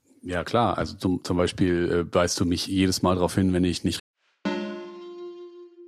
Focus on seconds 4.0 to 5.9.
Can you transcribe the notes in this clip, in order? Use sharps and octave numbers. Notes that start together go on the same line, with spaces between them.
F#3 G#3 D4 F4